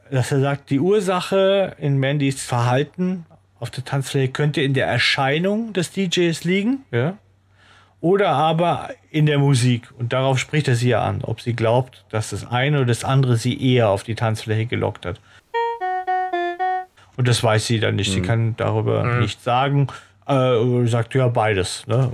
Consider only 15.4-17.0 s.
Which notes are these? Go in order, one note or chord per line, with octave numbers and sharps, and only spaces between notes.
A#4
F#4
F#4
F4
F#4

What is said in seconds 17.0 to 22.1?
Und das weiß sie dann nicht. Sie kann darüber nichts sagen. Äh, sagt ja beides, ne?